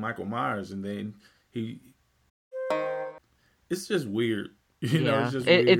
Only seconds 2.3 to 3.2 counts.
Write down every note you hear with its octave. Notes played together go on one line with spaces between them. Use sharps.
C5
D#3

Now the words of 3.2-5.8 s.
it's just weird. You know, Yeah, it's just it- weird.